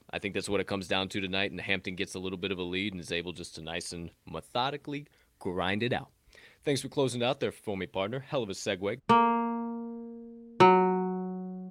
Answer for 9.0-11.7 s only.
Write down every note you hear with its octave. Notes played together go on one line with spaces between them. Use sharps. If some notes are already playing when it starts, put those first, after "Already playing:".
A#3
F#3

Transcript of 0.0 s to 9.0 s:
I think that's what it comes down to tonight. And Hampton gets a little bit of a lead and is able just to nice and methodically grind it out. Thanks for closing out there for me, partner. Hell of a segue.